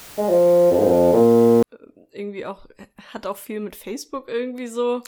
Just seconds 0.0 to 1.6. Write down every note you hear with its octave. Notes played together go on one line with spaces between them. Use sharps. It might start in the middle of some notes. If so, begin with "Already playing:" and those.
G#3
F3
F2
G#2
F2
A#2